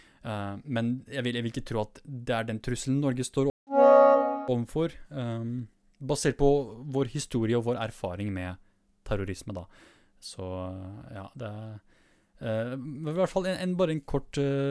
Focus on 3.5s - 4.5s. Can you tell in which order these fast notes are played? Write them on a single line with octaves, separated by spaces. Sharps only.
C#4 B3 C#5 D#5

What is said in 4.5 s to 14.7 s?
overfor, um, basert på vår historie og vår erfaring med terrorisme, da. Så ja, det er uh, I hvert fall en, en, bare en kort,